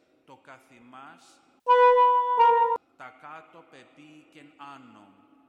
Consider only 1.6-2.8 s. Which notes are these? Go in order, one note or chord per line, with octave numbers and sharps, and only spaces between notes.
B4
A#4